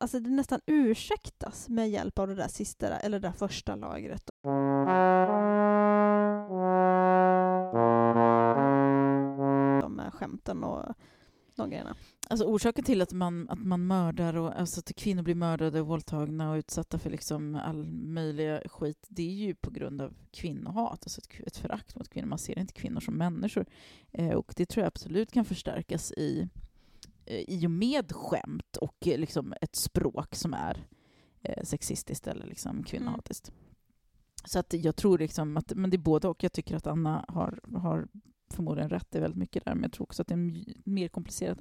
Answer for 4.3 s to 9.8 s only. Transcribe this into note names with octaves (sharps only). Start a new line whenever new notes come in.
C#3
F#3
G#3
F#3
A#2
A#2
C#3
C#3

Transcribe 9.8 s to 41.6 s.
om skämten och de grejerna. Alltså orsaken till att man, att man mördar och alltså att kvinnor blir mördade och våldtagna och utsatta för liksom all möjliga skit, det är ju på grund av kvinnohat, alltså ett, ett förakt mot kvinnor. Man ser inte kvinnor som människor. Eh, och det tror jag absolut kan förstärkas i i och med skämt och eh, liksom ett språk som är eh, sexistiskt eller liksom kvinnohatiskt. Så att jag tror liksom att men det är både och. Jag tycker att Anna har, har förmodligen rätt i väldigt mycket där, men jag tror också att det är mer komplicerat